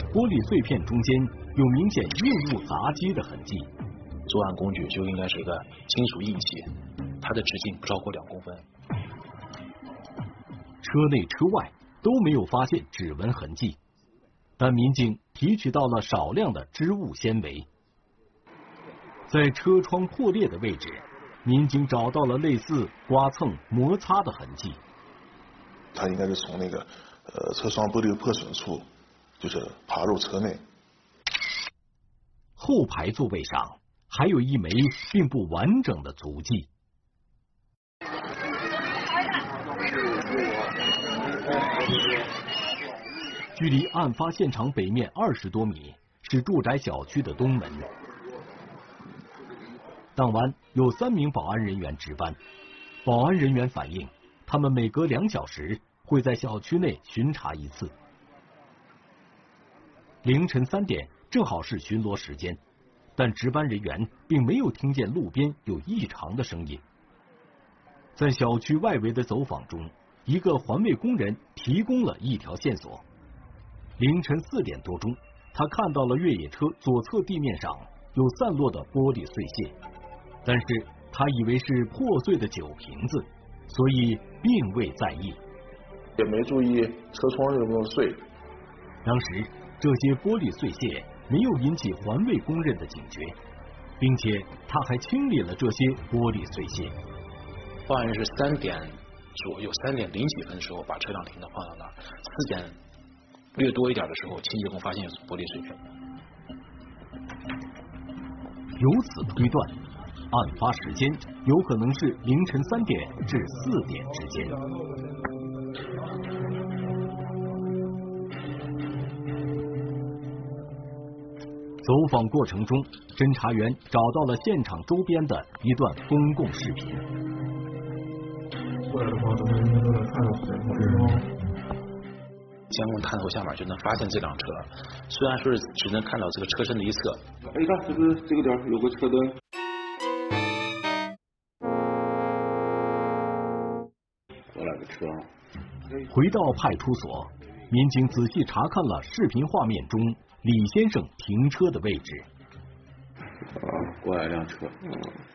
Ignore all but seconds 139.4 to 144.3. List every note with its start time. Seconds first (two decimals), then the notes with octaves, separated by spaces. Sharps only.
139.53 F4 F#4 A#5 E7
140.00 B3 E4 C5 B5 C6
140.31 G#2 B2 A4 D5 D#6
140.84 G3 D#4 E5
141.64 F2 A#2 A#3 C4 G#4